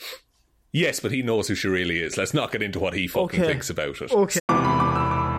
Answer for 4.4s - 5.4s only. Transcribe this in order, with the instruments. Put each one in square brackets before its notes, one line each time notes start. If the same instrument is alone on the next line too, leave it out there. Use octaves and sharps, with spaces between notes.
[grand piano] E1 E2 C3 E3 B3 D6
B5
D6
E6
D6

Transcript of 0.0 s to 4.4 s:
Yes, but he knows who she really is. Let's not get into what he fucking Okay. thinks about it. Okay.